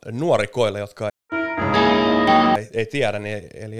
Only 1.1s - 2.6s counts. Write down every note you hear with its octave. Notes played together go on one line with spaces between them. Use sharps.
E4 A#4
C#2 G#2 C#3 G#4
A#3 D#4 E4 G#4 D#5 G#5
F#3 A#3 D#4 G5